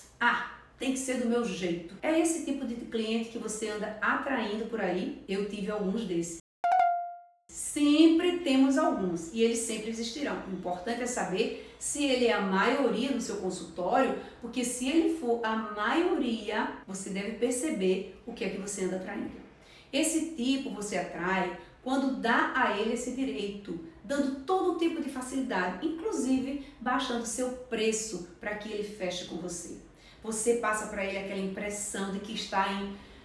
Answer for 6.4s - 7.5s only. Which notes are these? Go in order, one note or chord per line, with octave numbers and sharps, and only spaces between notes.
F5
F#5
F5